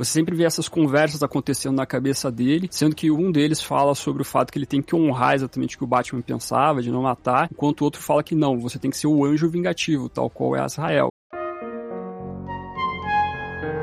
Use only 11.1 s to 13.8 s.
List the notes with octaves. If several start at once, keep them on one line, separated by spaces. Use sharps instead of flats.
F4 D#5
A#3
F#3
F#1
F#3 A#5
F1 C6
F1 G#5
F1
D#3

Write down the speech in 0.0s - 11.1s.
Você sempre vê essas conversas acontecendo na cabeça dele, sendo que um deles fala sobre o fato que ele tem que honrar exatamente o que o Batman pensava, de não matar, enquanto o outro fala que não, você tem que ser o anjo vingativo, tal qual é Azrael.